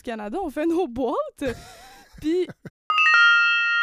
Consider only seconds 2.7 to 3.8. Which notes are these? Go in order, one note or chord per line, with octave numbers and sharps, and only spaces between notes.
D#6
E7
A#6
F6